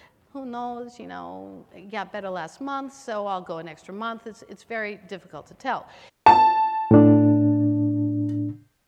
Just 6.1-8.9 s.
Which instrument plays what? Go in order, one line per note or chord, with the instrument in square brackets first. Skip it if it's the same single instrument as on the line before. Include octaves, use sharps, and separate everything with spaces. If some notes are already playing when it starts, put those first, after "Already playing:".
[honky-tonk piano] A5
[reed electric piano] A2 D4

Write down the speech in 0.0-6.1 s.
Who knows, you know, got better last month, so I'll go an extra month. It's, it's very difficult to tell.